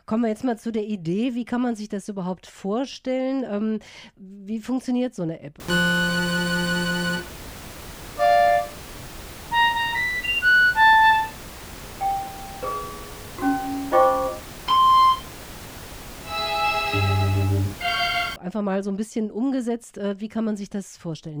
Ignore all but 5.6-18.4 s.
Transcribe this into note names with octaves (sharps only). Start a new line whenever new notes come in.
F3 F#6
D5 F5
A#5
A#5
B6
F7
F#6
A5
G5
G#4 B4
C#4 F#4
F4 C5 D#5 G5 C#6 D6
C6
G#4 E5 E6
G2
F5 C#6 G6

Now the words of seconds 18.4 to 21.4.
Einfach mal so ein bisschen umgesetzt, äh, wie kann man sich das vorstellen?